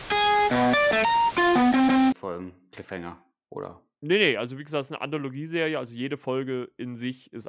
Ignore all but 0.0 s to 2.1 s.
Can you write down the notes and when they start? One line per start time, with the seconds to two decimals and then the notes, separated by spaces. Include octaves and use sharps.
0.11 G#4
0.51 B2
0.73 D5
0.93 A3
1.05 A#5
1.38 F4
1.55 B3
1.74 C4
1.90 C4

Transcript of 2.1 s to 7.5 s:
Folgen Cliffhanger? Oder? Nee, nee, also wie gesagt, es ist eine Anthologieserie, also jede Folge in sich ist